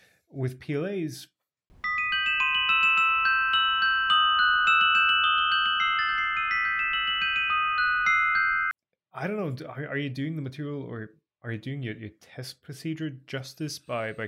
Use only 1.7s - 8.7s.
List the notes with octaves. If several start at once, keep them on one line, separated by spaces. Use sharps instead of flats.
D#6 B6
D#7
G6 F#7
E7
C6 D#7
F#7
E6 E7
E7
E6 E7
G6
E6 F#7
G6
D#6 F#7
F#6
E6 E7
F#7
G6 E7
F#7
D#6 G7
G7
G6 F#7
F#7
E6 C7
A6
G6
C7
E6 D#7
B6
G6
E7
E6 F#7
F#7
G6 D#7
D#7
D#6
F#6
E6 C7
G6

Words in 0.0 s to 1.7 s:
with PLAs,